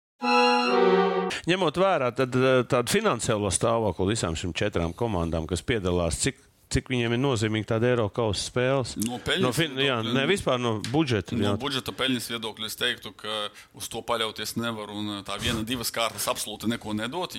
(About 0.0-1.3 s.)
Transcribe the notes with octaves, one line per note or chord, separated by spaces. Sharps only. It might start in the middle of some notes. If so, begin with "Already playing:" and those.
B3 B4 G#5 E6 F6
F#3 F#4 G4 A#4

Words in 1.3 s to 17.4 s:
ņemot vērā tad, tādu finansu finansiālo stāvokli visām šīm četrām komandām, kas piedalās, cik cik viņiem ir nozīmīgi tāda Eiropas kausa spēles. No peļņas no, fin, jā, ne vispār no budžeta. No jā. budžeta peļņas viedokļa es teiktu, ka uz to paļauties nevar. Un tā viena, divas kārtas absolūti neko nedot.